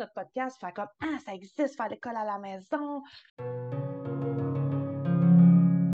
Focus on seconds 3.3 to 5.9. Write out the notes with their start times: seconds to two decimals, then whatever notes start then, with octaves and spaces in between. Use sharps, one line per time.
3.38 B2
3.72 C#3
4.05 A#2
4.21 A#2
4.38 G#2
4.55 C#3
4.71 C#3
5.05 F3
5.22 F#3
5.38 G#3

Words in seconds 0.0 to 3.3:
notre podcast, faire comme, ah, ça existe, faire l'école à la maison.